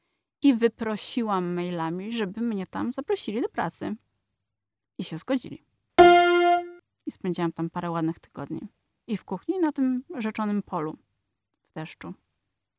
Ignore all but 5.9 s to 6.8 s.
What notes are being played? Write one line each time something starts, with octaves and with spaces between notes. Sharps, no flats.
F4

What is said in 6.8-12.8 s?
I spędziłam tam parę ładnych tygodni. I w kuchni, na tym rzeczonym polu w deszczu.